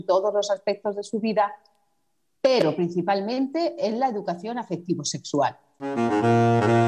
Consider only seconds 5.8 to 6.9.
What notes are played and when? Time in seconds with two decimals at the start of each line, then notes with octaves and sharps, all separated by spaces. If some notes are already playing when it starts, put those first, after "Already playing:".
5.82 C#3
5.96 A#2
6.09 G#2
6.21 A#2
6.61 G#2
6.66 A#2